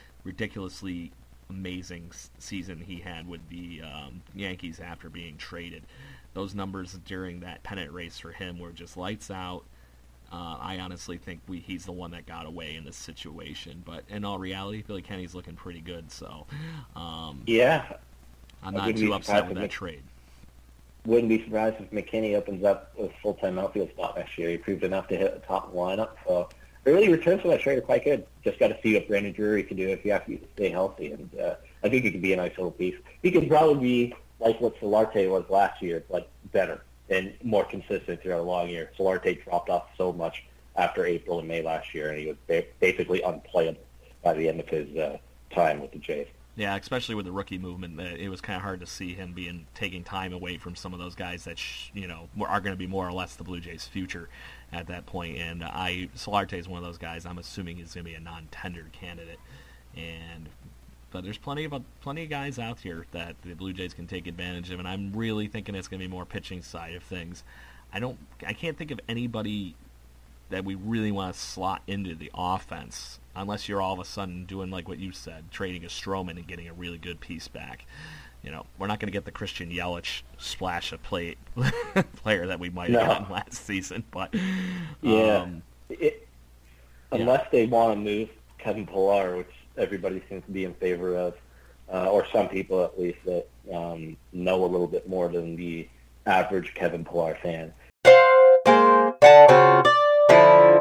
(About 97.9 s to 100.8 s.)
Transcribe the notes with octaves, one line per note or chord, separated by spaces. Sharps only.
C5 F5 F#5
G#3 A#3 C5
D3 F#5 A5
C#3 C4 F4 F#4
D5
D3 F3 E4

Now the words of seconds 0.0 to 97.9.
ridiculously amazing season he had with the um, Yankees after being traded. Those numbers during that pennant race for him were just lights out. Uh, I honestly think we, he's the one that got away in this situation. But in all reality, Billy Kenny's looking pretty good. So um, Yeah, I'm I not too upset with that Mc- trade. wouldn't be surprised if McKinney opens up a full-time outfield spot next year. He proved enough to hit the top lineup. So early returns for that trade are quite good. Just got to see what Brandon Drury can do if he has to stay healthy. And uh, I think he could be a nice little piece. He could probably be like what Solarte was last year, like better and more consistent throughout a long year. Solarte dropped off so much after April and May last year, and he was ba- basically unplayable by the end of his uh, time with the Jays. Yeah, especially with the rookie movement, uh, it was kind of hard to see him being taking time away from some of those guys that sh- you know are going to be more or less the Blue Jays' future at that point. And I Solarte is one of those guys. I'm assuming he's going to be a non-tendered candidate, and but there's plenty of plenty of guys out here that the Blue Jays can take advantage of, and I'm really thinking it's going to be more pitching side of things. I don't, I can't think of anybody that we really want to slot into the offense unless you're all of a sudden doing like what you said, trading a Stroman and getting a really good piece back. You know, we're not going to get the Christian Yelich splash of play player that we might have No. gotten last season, but Yeah. um, It, unless they want to move Kevin Pillar, which everybody seems to be in favor of, uh, or some people at least that um, know a little bit more than the average Kevin Pillar fan,